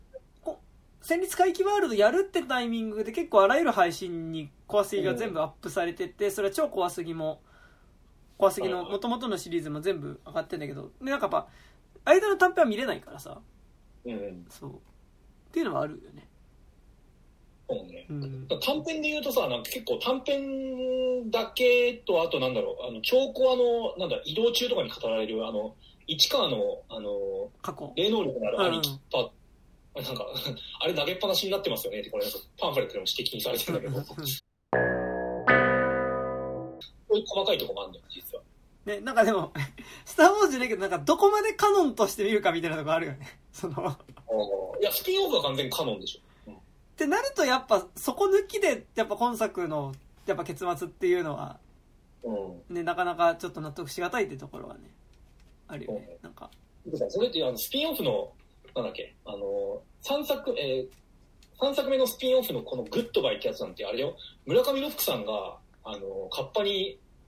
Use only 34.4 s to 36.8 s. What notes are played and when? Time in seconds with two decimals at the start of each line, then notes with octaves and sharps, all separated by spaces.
34.73 B1
35.47 C2 B3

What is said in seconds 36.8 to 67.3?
ういう細かいとこもあるんだよ、実は。ね、なんかでも、スターウォーズじゃないけど、なんかどこまでカノンとして見るかみたいなとこあるよね。その、いや、スピンオフは完全にカノンでしょ。ってなるとやっぱそこ抜きでやっぱ今作のやっぱ結末っていうのはうん。ねなかなかちょっと納得しがたいってところはねあるよねなんかでさそれってあのスピンオフの、なんだっけ、あの、3作、えー、3作目のスピンオフのこのグッドバイってやつなんて、あれよ、村上ロックさんが、あの、カッパに